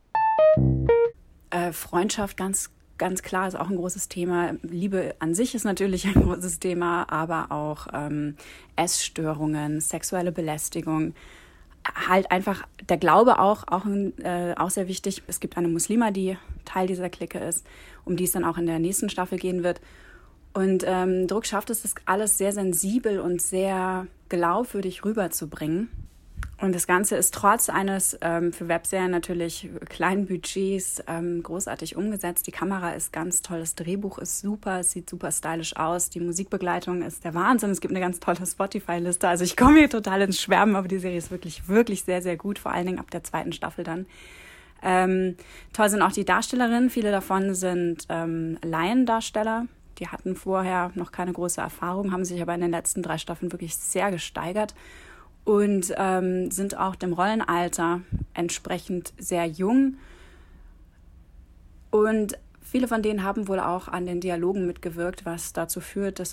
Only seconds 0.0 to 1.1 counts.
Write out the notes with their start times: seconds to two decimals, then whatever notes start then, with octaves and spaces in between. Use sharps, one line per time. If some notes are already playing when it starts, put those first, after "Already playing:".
0.15 A5
0.39 D#5
0.57 C2
0.89 A#4